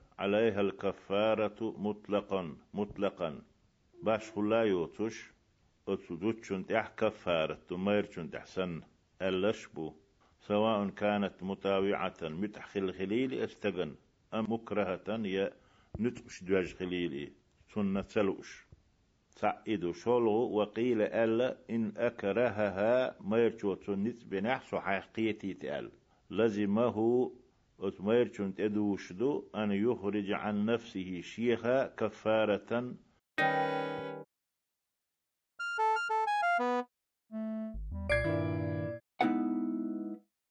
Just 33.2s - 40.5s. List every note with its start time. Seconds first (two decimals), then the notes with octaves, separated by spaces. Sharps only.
33.38 D#3 G3 C#4 D#4 B4 F5
35.60 F6
35.78 A4
35.96 F6
36.10 A4
36.27 G#5
36.42 F5
36.59 B3
37.32 A3
37.74 G#1
37.91 E2 G3
38.09 C2 A#2 D5 G#6 C7 D7
38.24 G2 A#2 D#3 E4
39.21 G#3 B3 D#4 E4 B4 F#5